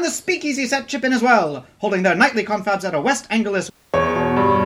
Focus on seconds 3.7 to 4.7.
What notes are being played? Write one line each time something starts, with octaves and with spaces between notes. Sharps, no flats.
E2 C#5
B2
G2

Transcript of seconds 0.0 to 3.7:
the speakeasy set chip in as well, holding their nightly confabs at a West Angeles